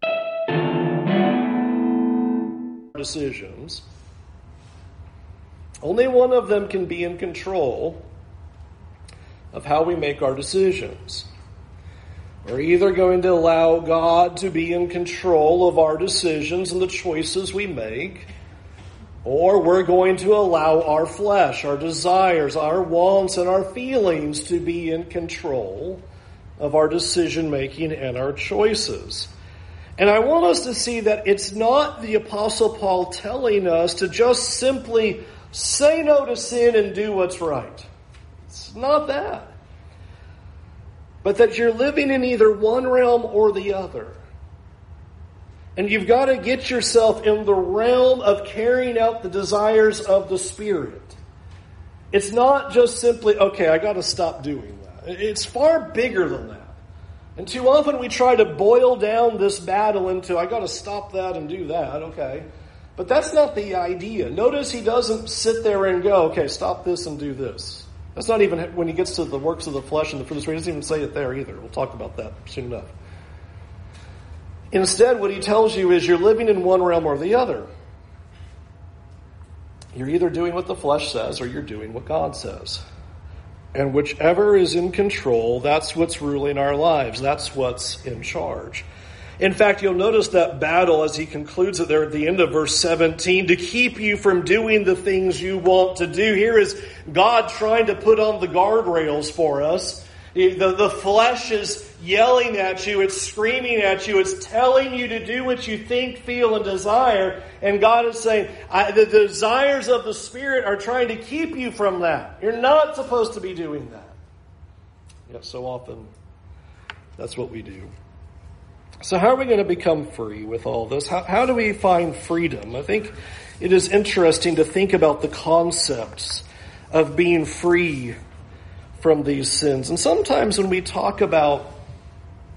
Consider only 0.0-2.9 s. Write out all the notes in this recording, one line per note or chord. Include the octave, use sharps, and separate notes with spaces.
E5
E2 G2 D3 D#3 F4 A4
G3 A3 F4 D5 E5 F#5
A3 B3 E4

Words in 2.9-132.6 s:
decisions. Only one of them can be in control of how we make our decisions. We're either going to allow God to be in control of our decisions and the choices we make, or we're going to allow our flesh, our desires, our wants, and our feelings to be in control of our decision making and our choices. And I want us to see that it's not the Apostle Paul telling us to just simply say no to sin and do what's right. It's not that but that you're living in either one realm or the other. And you've got to get yourself in the realm of carrying out the desires of the Spirit. It's not just simply, okay, I got to stop doing that. It's far bigger than that. And too often we try to boil down this battle into, I got to stop that and do that, okay. But that's not the idea. Notice he doesn't sit there and go, okay, stop this and do this. That's not even when he gets to the works of the flesh and the fruit of the spirit. He doesn't even say it there either. We'll talk about that soon enough. Instead, what he tells you is you're living in one realm or the other. You're either doing what the flesh says or you're doing what God says. And whichever is in control, that's what's ruling our lives. That's what's in charge. In fact, you'll notice that battle as he concludes it there at the end of verse 17 to keep you from doing the things you want to do. Here is God trying to put on the guardrails for us. The, the flesh is yelling at you, it's screaming at you, it's telling you to do what you think, feel, and desire. And God is saying, the desires of the Spirit are trying to keep you from that. You're not supposed to be doing that. Yet so often, that's what we do. So, how are we going to become free with all this? How, how do we find freedom? I think it is interesting to think about the concepts of being free from these sins. And sometimes when we talk about